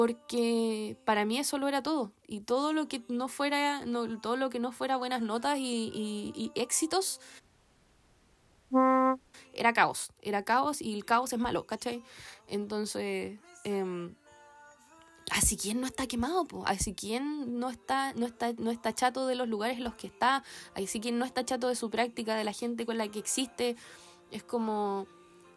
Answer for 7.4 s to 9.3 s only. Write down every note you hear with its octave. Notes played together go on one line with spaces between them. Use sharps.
C4